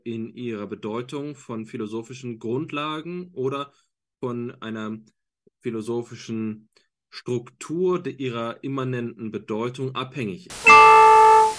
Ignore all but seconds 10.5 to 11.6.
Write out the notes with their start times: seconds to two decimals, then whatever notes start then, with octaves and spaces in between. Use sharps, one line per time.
10.67 A4 D6 C7 E7